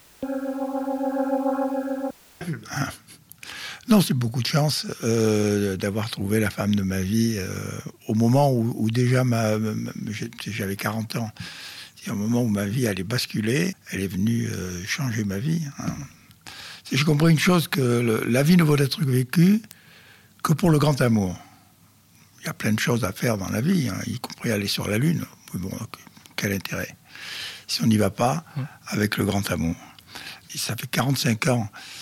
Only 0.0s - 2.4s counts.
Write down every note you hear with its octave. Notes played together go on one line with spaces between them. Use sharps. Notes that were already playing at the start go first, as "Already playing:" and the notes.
C4 C#4